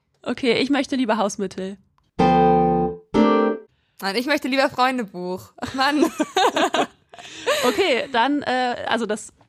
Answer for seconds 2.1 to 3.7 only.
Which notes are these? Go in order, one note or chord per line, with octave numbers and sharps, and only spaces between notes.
D2 F3 B3 A4 C5 G5
A3 A#3 C4 D4 G4 A4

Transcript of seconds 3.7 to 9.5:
Nein, ich möchte lieber Freundebuch. Ach Mann. okay, dann, äh, also das,